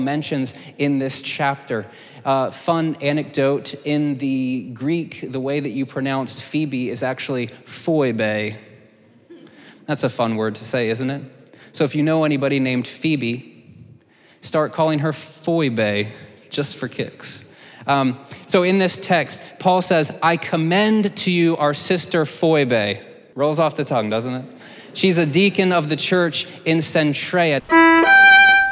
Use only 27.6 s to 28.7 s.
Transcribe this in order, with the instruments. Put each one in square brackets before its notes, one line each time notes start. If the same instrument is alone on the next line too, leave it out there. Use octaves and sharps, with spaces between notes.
[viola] E4
G5